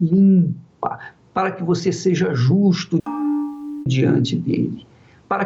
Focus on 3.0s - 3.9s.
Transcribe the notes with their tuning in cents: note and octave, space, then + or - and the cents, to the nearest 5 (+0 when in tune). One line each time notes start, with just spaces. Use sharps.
D4 +0 A#5 +0 D6 -10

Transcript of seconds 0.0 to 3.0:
limpa, para que você seja justo